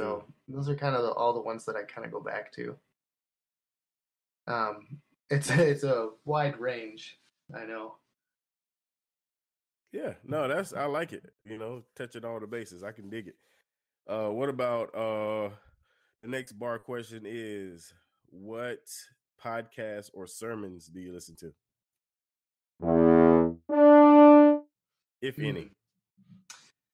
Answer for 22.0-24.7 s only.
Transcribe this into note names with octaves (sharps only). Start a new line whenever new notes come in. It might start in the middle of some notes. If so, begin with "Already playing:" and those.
E2
D4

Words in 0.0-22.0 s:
So those are kind of the, all the ones that I kind of go back to. Um, it's it's a wide range. I know. Yeah, no, that's I like it. You know, touching all the bases. I can dig it. Uh what about uh the next bar question is what podcasts or sermons do you listen to?